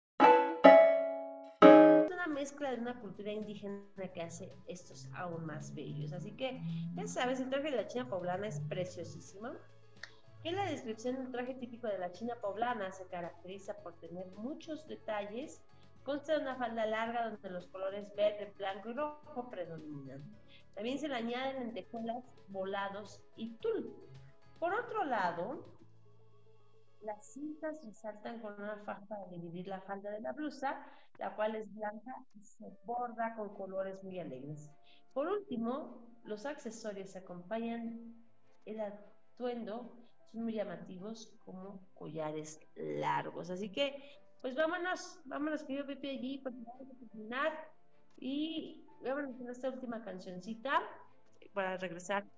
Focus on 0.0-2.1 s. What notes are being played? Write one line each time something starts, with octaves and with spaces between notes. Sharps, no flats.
C#4 E4 B4 A5
C#4 D5 E5
E3 C#4 D#4 G#4